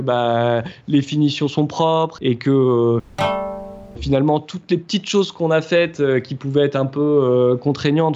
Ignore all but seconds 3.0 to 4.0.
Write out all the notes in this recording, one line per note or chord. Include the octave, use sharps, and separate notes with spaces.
G3 A3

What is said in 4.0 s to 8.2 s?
finalement, toutes les petites choses qu'on a faites qui pouvaient être un peu contraignantes